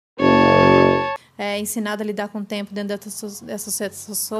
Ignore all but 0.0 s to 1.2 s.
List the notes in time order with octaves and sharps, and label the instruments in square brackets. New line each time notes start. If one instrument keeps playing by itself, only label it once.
[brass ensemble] F#1 [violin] C#5 A5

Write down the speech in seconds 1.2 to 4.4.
é, ensinado a lidar com o tempo dentro dessa